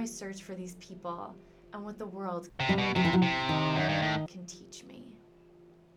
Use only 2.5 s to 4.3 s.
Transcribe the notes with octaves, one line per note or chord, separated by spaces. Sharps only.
C3
G3
B2
C3 F#3
E3
F#3
C3
D#3
F#2
G2
A2